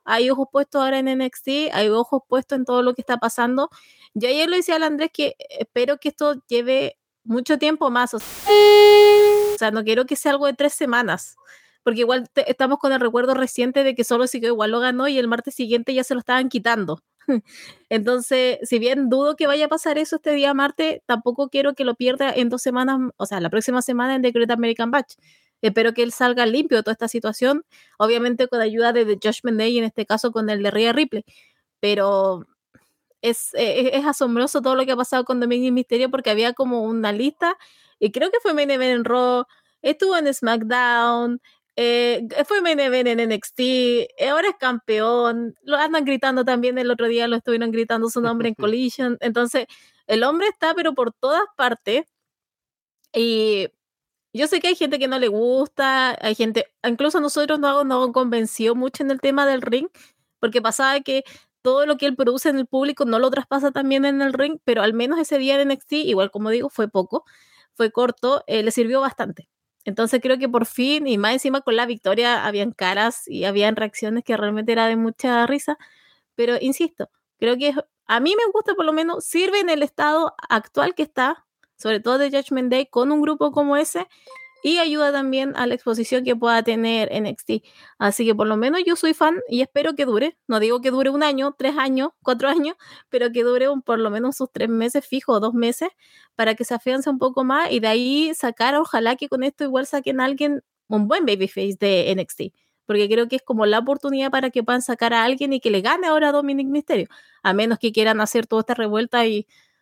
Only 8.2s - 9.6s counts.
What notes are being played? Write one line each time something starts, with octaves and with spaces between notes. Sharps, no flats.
G#4